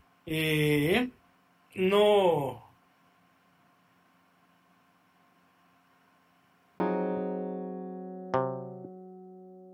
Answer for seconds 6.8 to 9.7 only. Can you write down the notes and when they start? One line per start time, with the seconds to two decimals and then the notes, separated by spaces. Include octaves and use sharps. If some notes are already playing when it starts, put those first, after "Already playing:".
Already playing: F3 F#3 C4 D#4 G#4
8.34 C3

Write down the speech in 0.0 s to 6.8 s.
eh, no,